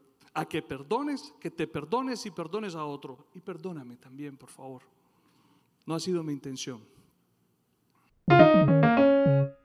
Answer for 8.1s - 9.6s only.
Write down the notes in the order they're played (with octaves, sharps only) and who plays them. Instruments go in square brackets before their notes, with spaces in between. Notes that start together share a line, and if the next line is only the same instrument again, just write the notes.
[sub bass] C#3 [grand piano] F4
[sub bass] D#3 [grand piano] D#4
[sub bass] F3
C#3
[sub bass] D#3 [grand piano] C#4
[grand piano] A#3
C#4
[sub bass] C#3